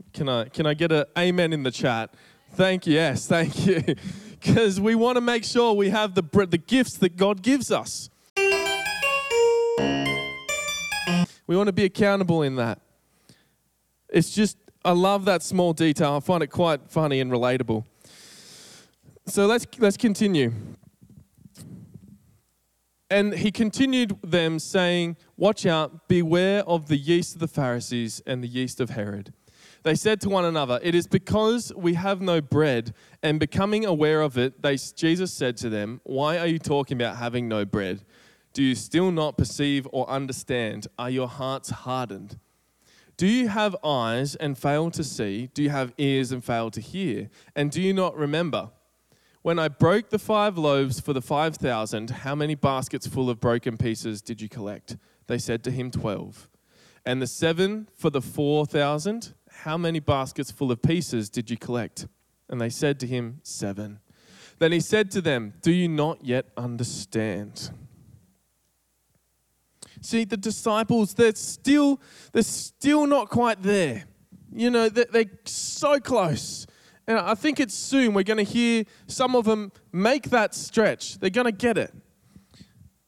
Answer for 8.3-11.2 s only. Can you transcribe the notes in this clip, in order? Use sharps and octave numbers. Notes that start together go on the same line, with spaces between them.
G4
E4
G5
G#5
C#5
A#4
C#2
C6
D5
D6
G#5
F3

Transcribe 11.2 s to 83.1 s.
We want to be accountable in that. It's just I love that small detail. I find it quite funny and relatable. So let's let's continue. And he continued them, saying, Watch out, beware of the yeast of the Pharisees and the yeast of Herod. They said to one another, It is because we have no bread. And becoming aware of it, they, Jesus said to them, Why are you talking about having no bread? Do you still not perceive or understand? Are your hearts hardened? Do you have eyes and fail to see? Do you have ears and fail to hear? And do you not remember? When I broke the five loaves for the 5,000, how many baskets full of broken pieces did you collect? They said to him, 12. And the seven for the 4,000, how many baskets full of pieces did you collect? And they said to him, Seven. Then he said to them, Do you not yet understand? See, the disciples, they're still, they're still not quite there. You know, they're, they're so close. And I think it's soon we're going to hear some of them make that stretch. They're going to get it.